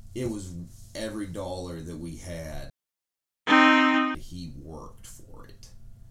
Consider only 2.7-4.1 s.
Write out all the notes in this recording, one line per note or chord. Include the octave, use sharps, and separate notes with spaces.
C4 D#4